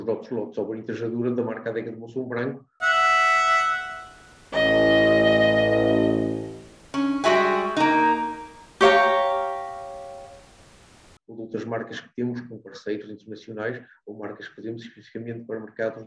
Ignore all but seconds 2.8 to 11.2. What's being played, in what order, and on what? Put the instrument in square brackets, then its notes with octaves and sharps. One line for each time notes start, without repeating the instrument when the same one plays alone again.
[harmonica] E5 F#5
[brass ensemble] A1 [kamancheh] D#5
[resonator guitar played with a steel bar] C#4
G3 G#3 F#4 E5 G#5
A#3 D#4
[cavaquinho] G4 C#5 F5 A#5